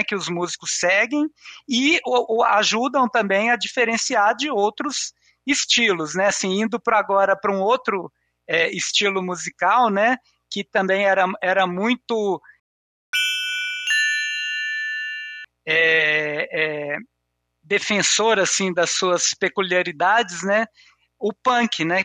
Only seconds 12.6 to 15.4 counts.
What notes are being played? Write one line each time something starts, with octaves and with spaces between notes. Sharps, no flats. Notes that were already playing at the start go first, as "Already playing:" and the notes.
F#6 D7 E7 F#7 G7
A6 F7